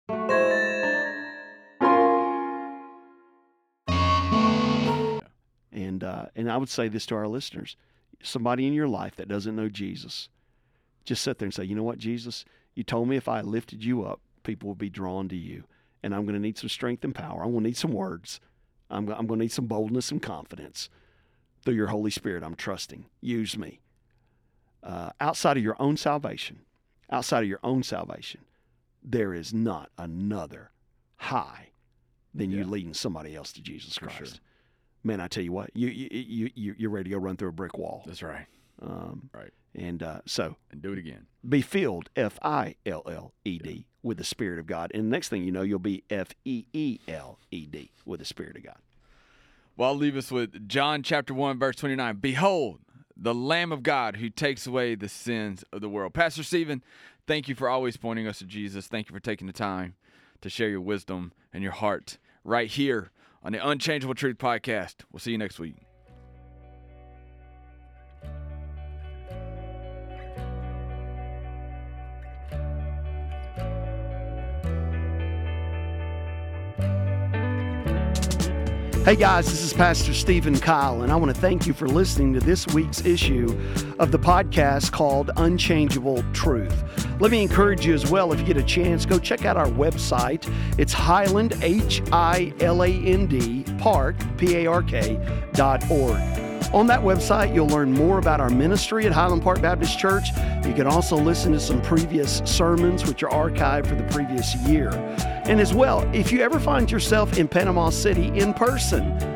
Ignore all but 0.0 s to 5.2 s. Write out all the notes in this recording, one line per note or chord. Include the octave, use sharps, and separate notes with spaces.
A3 F#4
G#3 E4 C5 G#6 A#6 E7
A6
D4 A#5
C#4 F4 A#4 G#5 C6
F2 C#4 D#5 C#6
D3 A3 B3
A4 A#5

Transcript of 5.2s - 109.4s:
Yeah. And uh, and I would say this to our listeners: somebody in your life that doesn't know Jesus, just sit there and say, you know what, Jesus, you told me if I lifted you up, people would be drawn to you, and I'm going to need some strength and power. I'm going to need some words. I'm, I'm going to need some boldness and confidence through your Holy Spirit. I'm trusting. Use me. Uh, outside of your own salvation, outside of your own salvation, there is not another high than you leading somebody else to Jesus Christ. sure. Man, I tell you what, you you you you- you're ready to go run through a brick wall. That's right. Um, Right. and uh, so And do it again. be filled, F I L L E D, with the Spirit of God. And the next thing you know, you'll be F E E L E D with the Spirit of God. Well, I'll leave us with John chapter 1, verse 29. Behold, the Lamb of God who takes away the sins of the world. Pastor Stephen, thank you for always pointing us to Jesus. Thank you for taking the time to share your wisdom and your heart right here on the Unchangeable Truth Podcast. We'll see you next week. Hey guys, this is Pastor Stephen Kyle, and I want to thank you for listening to this week's issue of the podcast called Unchangeable Truth. Let me encourage you as well, if you get a chance, go check out our website. It's Hiland, H I L A N D, Park, P A R K, dot org. On that website, you'll learn more about our ministry at Hiland Park Baptist Church. You can also listen to some previous sermons, which are archived for the previous year. And as well, if you ever find yourself in Panama City in person,